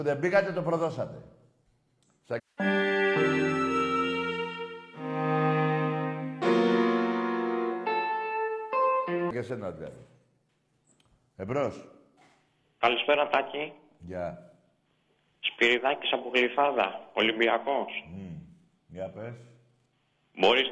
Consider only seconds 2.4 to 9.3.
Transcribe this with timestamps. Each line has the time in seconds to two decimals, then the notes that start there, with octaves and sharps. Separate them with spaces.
2.60 G3 D4 G4 G#6
3.16 F2 D#3 E6
3.65 A#4
4.98 D#3 C4
6.42 F#3 A#3 B3 F4 F#4
7.87 A4
8.73 C5
9.08 F3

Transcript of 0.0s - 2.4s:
δεν πήγατε, το προδώσατε. Σαν